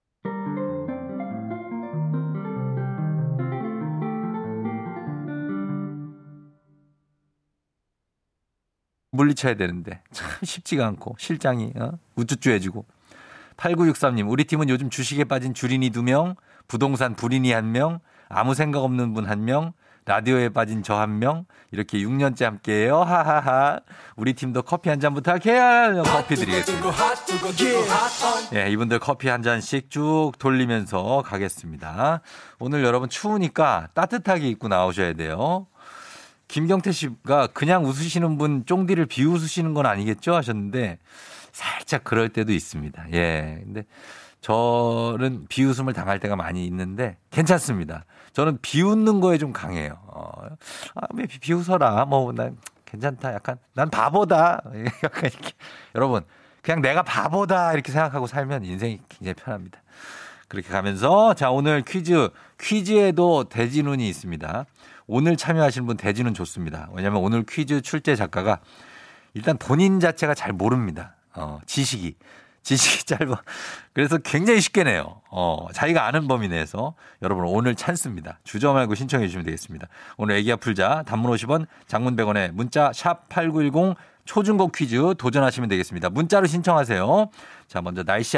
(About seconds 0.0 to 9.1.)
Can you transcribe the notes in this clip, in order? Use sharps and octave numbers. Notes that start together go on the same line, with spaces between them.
G3 A#4
D3
C5
F2
C4 D5
G3
F5
A2
F4 F5
A#3
D5
D#3
C4 A#4
G3
A4
C3
G3 G4
D#3
C3
C4 F4
G4
A3 F4
D#3
A3 G4
F3
A4
A2
A#3 G4
F3
F4
D3
D4
G3
D3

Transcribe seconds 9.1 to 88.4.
물리쳐야 되는데. 참 쉽지가 않고. 실장이, 어? 우쭈쭈 해주고. 8963님, 우리 팀은 요즘 주식에 빠진 주린이 2명, 부동산 불인이 한 명, 아무 생각 없는 분한 명, 라디오에 빠진 저한 명, 이렇게 6년째 함께해요. 하하하. 우리 팀도 커피 한잔 부탁해요. 커피 드리겠습니다. 예, 이분들 커피 한 잔씩 쭉 돌리면서 가겠습니다. 오늘 여러분 추우니까 따뜻하게 입고 나오셔야 돼요. 김경태 씨가 그냥 웃으시는 분 쫑디를 비웃으시는 건 아니겠죠? 하셨는데 살짝 그럴 때도 있습니다. 예. 근데 저는 비웃음을 당할 때가 많이 있는데 괜찮습니다. 저는 비웃는 거에 좀 강해요. 어, 아, 왜 비웃어라. 뭐, 난 괜찮다. 약간, 난 바보다. 약간 이렇게. 여러분, 그냥 내가 바보다. 이렇게 생각하고 살면 인생이 굉장히 편합니다. 그렇게 가면서, 자, 오늘 퀴즈, 퀴즈에도 대진운이 있습니다. 오늘 참여하신 분 대진운 좋습니다. 왜냐면 오늘 퀴즈 출제 작가가 일단 본인 자체가 잘 모릅니다. 어, 지식이. 지식이 짧아. 그래서 굉장히 쉽게 내요. 어, 자기가 아는 범위 내에서 여러분 오늘 찬스입니다. 주저 말고 신청해 주시면 되겠습니다. 오늘 애기야 풀자 단문 50원 장문 100원에 문자 샵8910 초중고 퀴즈 도전하시면 되겠습니다. 문자로 신청하세요. 자, 먼저 날씨